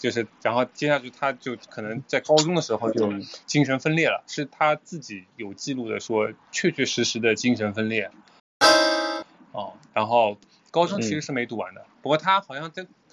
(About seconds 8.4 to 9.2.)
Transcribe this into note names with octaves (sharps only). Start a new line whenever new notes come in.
C#4 D#4 E4 C5 A5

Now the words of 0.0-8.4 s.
就是，然后接下去他就可能在高中的时候就精神分裂了，是他自己有记录的说，确确实实的精神分裂。